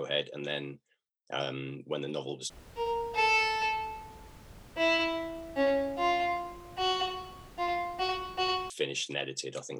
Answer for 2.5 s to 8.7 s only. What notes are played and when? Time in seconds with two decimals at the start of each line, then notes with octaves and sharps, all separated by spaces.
2.76 A#4
3.15 A4
4.77 E4
5.56 C#4
5.98 F4
6.78 F#4
7.58 F4
7.99 F#4
8.38 F#4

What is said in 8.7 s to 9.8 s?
finished and edited, I think